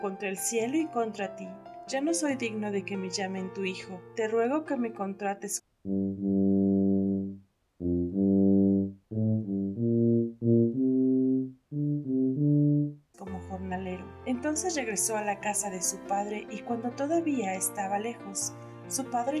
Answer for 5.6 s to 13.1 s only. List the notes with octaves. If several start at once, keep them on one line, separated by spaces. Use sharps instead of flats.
G2
G2
F2
G2
A2
G2
A#2
A#2
C3
D3
C3
D3